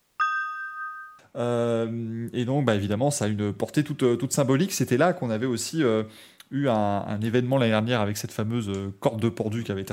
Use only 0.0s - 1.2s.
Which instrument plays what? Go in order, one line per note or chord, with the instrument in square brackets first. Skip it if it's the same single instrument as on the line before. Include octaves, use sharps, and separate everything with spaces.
[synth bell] D#6 G6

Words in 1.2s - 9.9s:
Euh, et donc, bah, évidemment, ça a une portée toute, toute symbolique. C'était là qu'on avait aussi euh, eu un, événement l'année dernière avec cette fameuse euh, corde de pordu qui avait été